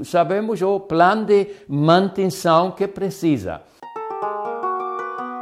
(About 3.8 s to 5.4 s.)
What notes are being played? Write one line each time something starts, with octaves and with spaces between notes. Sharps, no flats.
A#5
A4
G4
G#3
A#3
F#4
D6
B4
B3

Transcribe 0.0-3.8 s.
sabemos o plano de manutenção que precisa.